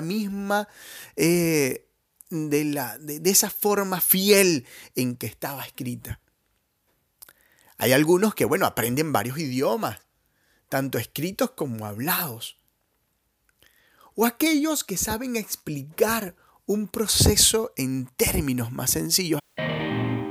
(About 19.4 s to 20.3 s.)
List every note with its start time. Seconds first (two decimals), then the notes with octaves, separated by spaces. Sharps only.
19.58 D#3 A#3 C5 D#5
19.69 A#4 D5
19.79 D#4 G4
19.90 A#2 G#3 C4